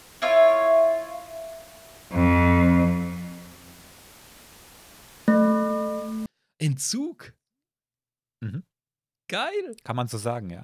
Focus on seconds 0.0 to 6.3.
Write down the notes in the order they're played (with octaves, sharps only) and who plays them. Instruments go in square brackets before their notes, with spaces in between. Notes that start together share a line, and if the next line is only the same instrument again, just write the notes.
[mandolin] E4 F4 C#5
[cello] F2
[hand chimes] A3